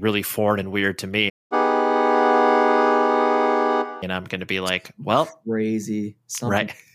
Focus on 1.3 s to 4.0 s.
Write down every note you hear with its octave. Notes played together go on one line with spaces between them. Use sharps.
B3 D#4 G4 G#4 F#5